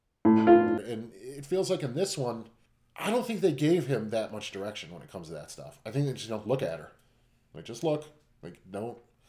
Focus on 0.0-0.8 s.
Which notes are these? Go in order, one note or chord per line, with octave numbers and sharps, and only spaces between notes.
A2
F4